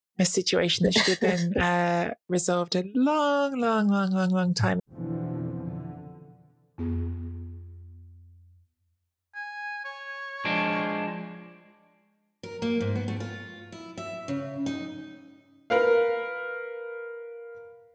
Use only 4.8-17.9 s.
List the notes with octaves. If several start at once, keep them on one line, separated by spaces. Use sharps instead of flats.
F2 B2 D3 E3 F3
D3
F2 B3 G#4
G#5
C#5
F3 G#3 D4
A#4
A#3
G#2
B3
A3
F4
E4
E5
C#3
D#4
A#4 B4 F5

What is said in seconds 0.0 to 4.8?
a situation that should have been uh, resolved a long, long, long, long, long time